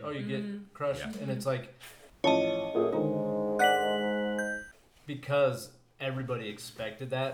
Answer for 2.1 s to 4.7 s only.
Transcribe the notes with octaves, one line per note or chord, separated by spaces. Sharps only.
A1 F3 C#5 D#5 A5
F#2 A#2 A3 G#4
G#2 D3 D#3 G#3 D#4
D5 F#5 G#5 F#6 B6 F#7
G6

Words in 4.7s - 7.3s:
because everybody expected that.